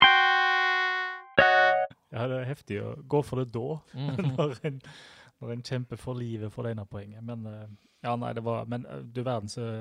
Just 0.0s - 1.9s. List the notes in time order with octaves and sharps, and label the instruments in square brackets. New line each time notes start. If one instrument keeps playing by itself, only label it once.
[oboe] F#4 [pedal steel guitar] G5 C6
[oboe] F#4 [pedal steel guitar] C#5 D#5 F#5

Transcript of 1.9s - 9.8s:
Ja, det er heftig å gå for det da, Mhm. når, en, når en kjemper for livet for det ene poenget. Men eh, ja, nei, det var Men eh, du verden så